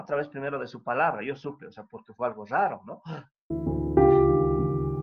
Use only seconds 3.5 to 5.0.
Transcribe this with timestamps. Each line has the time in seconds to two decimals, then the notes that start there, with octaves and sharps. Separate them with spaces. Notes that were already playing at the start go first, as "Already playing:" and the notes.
Already playing: D2 E3 E4
3.66 D2
3.97 C#2 F4 G4
4.28 D#3
4.59 C#2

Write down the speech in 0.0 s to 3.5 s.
A través primero de su palabra, yo supe, o sea, porque fue algo raro, ¿no?